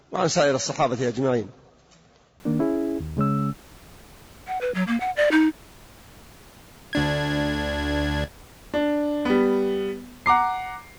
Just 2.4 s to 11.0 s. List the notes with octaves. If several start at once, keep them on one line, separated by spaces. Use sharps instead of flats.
D#3 A#3 D4
C#4 E4 G#4
D#2
C#3 G#3 C#4 E6
F#5
B4
F#3
A#3
F#5
D5
D#4
D2 D4 G#6
D4
G3 B3
F#5 A#5 D6 C7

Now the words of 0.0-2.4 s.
وعن سائر الصحابة أجمعين.